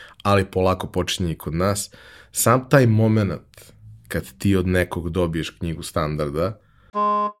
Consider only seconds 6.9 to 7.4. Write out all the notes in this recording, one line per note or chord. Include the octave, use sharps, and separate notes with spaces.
G#3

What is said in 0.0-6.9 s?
ali polako počinje i kod nas, sam taj moment kad ti od nekog dobiješ knjigu standarda